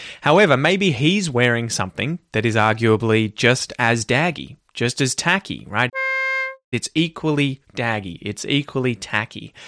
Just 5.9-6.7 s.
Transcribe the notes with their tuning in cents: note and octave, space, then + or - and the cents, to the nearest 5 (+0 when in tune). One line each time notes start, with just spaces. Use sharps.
C5 +20